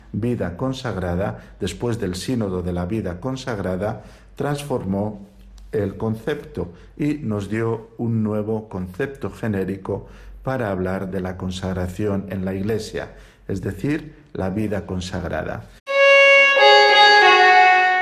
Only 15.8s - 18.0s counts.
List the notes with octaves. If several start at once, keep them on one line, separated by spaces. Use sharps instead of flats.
C#5
G#4
G#4
F#4